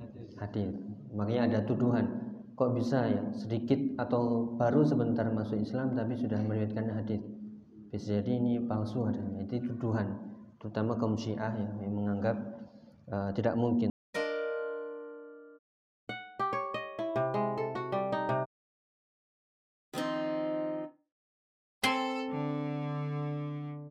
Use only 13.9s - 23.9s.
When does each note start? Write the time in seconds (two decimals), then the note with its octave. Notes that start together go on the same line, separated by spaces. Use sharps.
14.14 D4 F4 A#4 D#5
16.09 F#5
16.39 G4
16.53 C#5
16.74 D#5
16.99 E4
17.16 C3
17.34 G#3
17.58 A4
17.75 F#4
17.92 G3
18.12 D#4
18.29 C3
19.93 D#3 F3 C4 D#4
21.84 C4 A4 G#5 C6
22.31 D3